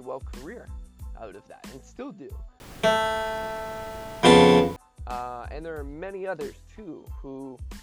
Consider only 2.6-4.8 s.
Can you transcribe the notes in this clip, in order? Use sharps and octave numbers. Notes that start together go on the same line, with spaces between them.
A3
F2 C#3 B3 A5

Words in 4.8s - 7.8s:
Uh, and there are many others too who,